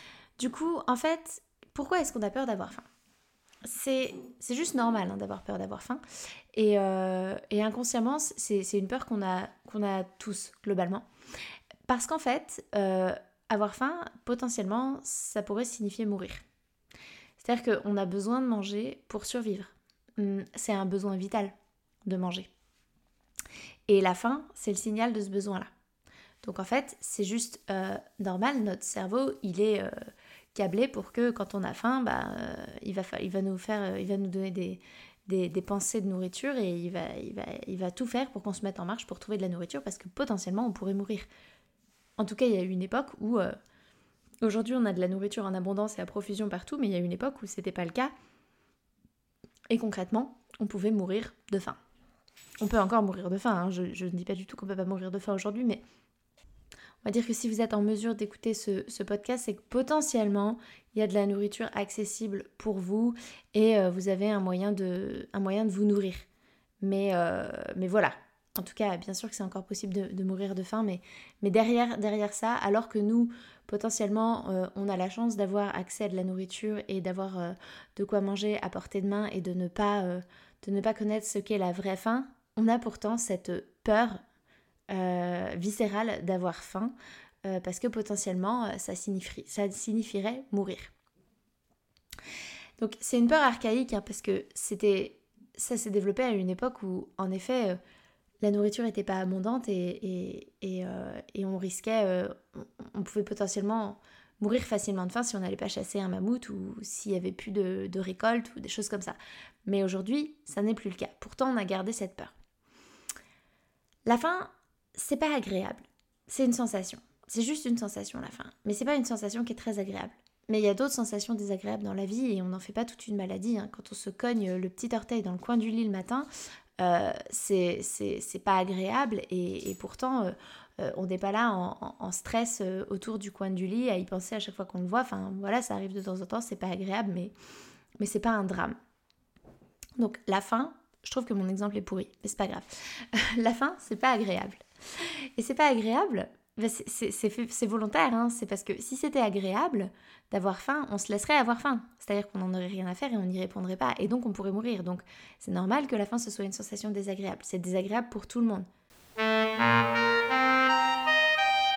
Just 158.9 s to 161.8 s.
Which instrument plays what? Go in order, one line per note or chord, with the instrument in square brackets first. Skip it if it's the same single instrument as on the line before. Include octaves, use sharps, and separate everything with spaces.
[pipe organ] A3
A#2
A#4
C4
A#5
D#5
G5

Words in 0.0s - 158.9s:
Du coup, en fait, pourquoi est-ce qu'on a peur d'avoir faim? C'est, juste normal hein, d'avoir peur d'avoir faim. Et, euh, inconsciemment, c'est, une peur qu'on a, qu'on a tous, globalement. Parce qu'en fait, euh, avoir faim, potentiellement, ça pourrait signifier mourir. C'est-à-dire qu'on a besoin de manger pour survivre. Hum, c'est un besoin vital de manger. Et la faim, c'est le signal de ce besoin-là. Donc en fait, c'est juste euh, normal, notre cerveau, il est câblé pour que quand on a faim, bah, il, va, il va nous faire, il va nous donner des, des, pensées de nourriture et il va, il va, il va tout faire pour qu'on se mette en marche pour trouver de la nourriture parce que potentiellement on pourrait mourir. En tout cas, il y a eu une époque où aujourd'hui on a de la nourriture en abondance et à profusion partout, mais il y a eu une époque où c'était pas le cas. Et concrètement, on pouvait mourir de faim. On peut encore mourir de faim, hein. je, ne dis pas du tout qu'on peut pas mourir de faim aujourd'hui, mais on va dire que si vous êtes en mesure d'écouter ce, podcast, c'est que potentiellement il y a de la nourriture accessible pour vous et euh, vous avez un moyen de, un moyen de vous nourrir. Mais, euh, mais voilà, en tout cas, bien sûr que c'est encore possible de, mourir de faim, mais, mais derrière, derrière ça, alors que nous, potentiellement, euh, on a la chance d'avoir accès à de la nourriture et d'avoir de quoi manger à portée de main et de ne pas, de ne pas connaître ce qu'est la vraie faim, on a pourtant cette peur euh, viscérale d'avoir faim, euh, parce que potentiellement euh, ça, ça signifierait mourir. Donc c'est une peur archaïque, hein, parce que c'était ça s'est développé à une époque où, en effet, la nourriture n'était pas abondante et, et, on risquait, on, pouvait potentiellement mourir facilement de faim si on n'allait pas chasser un mammouth ou s'il n'y avait plus de, de, récolte ou des choses comme ça. Mais aujourd'hui, ça n'est plus le cas. Pourtant, on a gardé cette peur. La faim, c'est pas agréable. C'est une sensation. C'est juste une sensation la faim. Mais c'est pas une sensation qui est très agréable. Mais il y a d'autres sensations désagréables dans la vie et on n'en fait pas toute une maladie. Hein. Quand on se cogne le petit orteil dans le coin du lit le matin, euh, c'est pas agréable et, pourtant euh, euh, on n'est pas là en, stress autour du coin du lit à y penser à chaque fois qu'on le voit. Enfin voilà, ça arrive de temps en temps, c'est pas agréable, mais, mais c'est pas un drame. Donc la faim, je trouve que mon exemple est pourri, mais c'est pas grave. la faim, c'est pas agréable. Et c'est pas agréable, c'est volontaire, hein. c'est parce que si c'était agréable d'avoir faim, on se laisserait avoir faim. C'est-à-dire qu'on n'en aurait rien à faire et on n'y répondrait pas, et donc on pourrait mourir. Donc c'est normal que la faim, ce soit une sensation désagréable. C'est désagréable pour tout le monde.